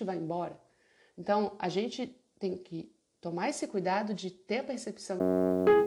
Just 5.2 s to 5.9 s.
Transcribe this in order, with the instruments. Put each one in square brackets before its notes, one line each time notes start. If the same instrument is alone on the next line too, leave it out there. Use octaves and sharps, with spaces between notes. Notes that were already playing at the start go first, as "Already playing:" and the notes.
Already playing: [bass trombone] F#2
[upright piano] G#4